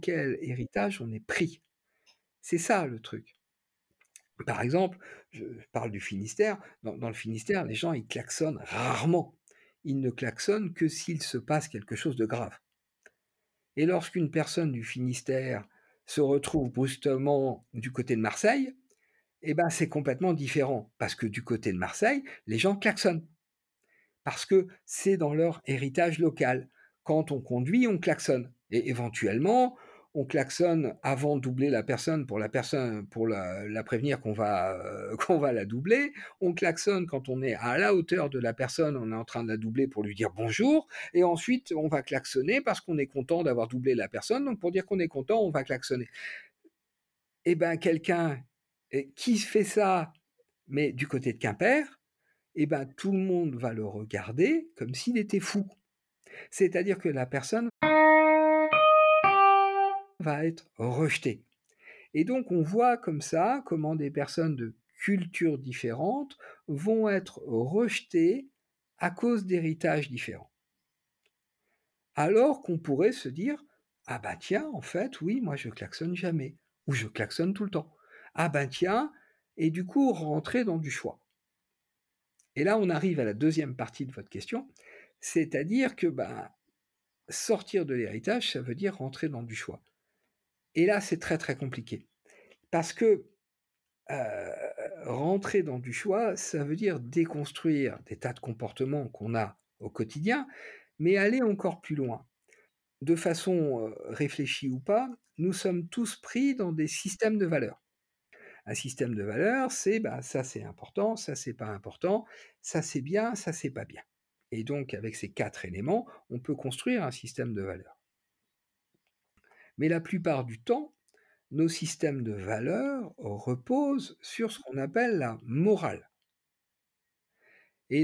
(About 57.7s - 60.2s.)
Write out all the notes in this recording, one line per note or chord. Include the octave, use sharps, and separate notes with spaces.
D#4
D#5
G4